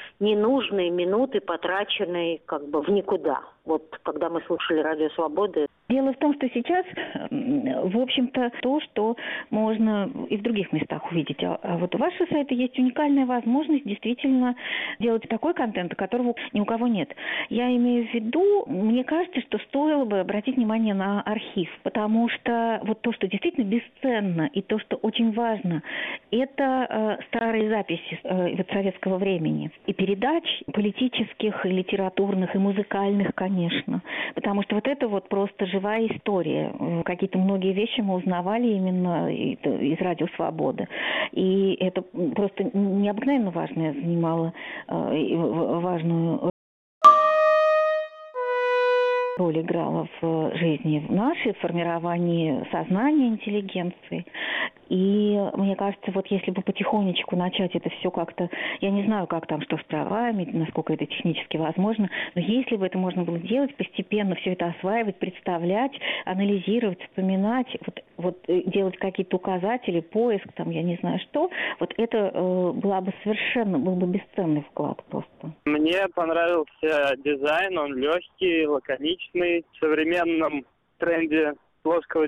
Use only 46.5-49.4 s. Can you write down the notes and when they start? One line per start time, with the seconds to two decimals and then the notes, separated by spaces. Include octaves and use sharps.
47.04 D#5 D6
48.37 B4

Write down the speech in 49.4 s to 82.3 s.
роль играло в жизни нашей, в формировании сознания интеллигенции. И мне кажется, вот если бы потихонечку начать это все как-то, я не знаю, как там, что с правами, насколько это технически возможно, но если бы это можно было делать, постепенно все это осваивать, представлять, анализировать, вспоминать, вот, вот э, делать какие-то указатели, поиск, там, я не знаю что, вот это э, была бы совершенно, был бы бесценный вклад просто. Мне понравился дизайн, он легкий, лаконичный, в современном тренде плоского